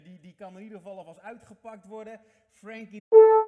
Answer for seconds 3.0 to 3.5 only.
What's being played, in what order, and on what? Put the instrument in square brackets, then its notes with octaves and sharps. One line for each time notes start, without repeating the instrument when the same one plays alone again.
[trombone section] A4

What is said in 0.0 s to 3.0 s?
die, die kan in ieder geval alvast uitgepakt worden. Frankie